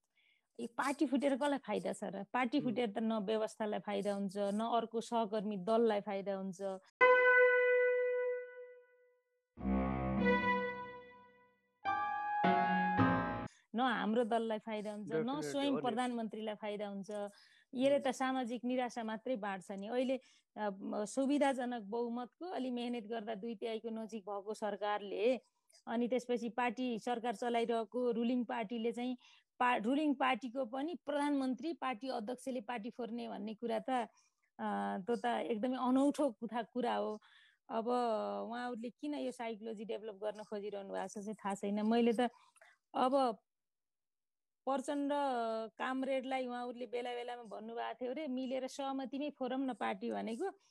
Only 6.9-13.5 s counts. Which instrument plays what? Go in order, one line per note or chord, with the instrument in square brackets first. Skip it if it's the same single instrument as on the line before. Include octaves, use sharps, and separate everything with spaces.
[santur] B4
[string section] C2
B4
[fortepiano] G5 D6 [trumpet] G#5
[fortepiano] F#3 F5
A#1 C4 D#6